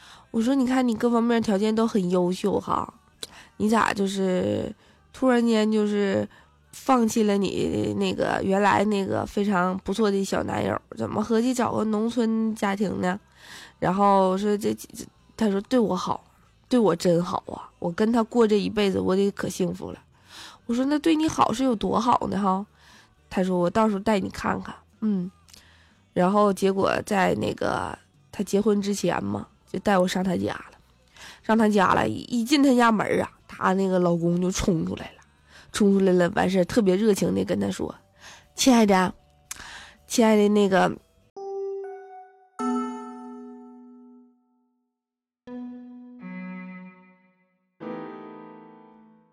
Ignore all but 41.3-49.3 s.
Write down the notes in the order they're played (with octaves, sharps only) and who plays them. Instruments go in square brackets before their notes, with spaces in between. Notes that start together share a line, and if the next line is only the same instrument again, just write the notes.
[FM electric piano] G4
F#5
[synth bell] B3 G#4 F#5 A5 E6
[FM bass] B3
[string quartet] F#3
[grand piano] E3 A3 B3 D#4 G4 A#4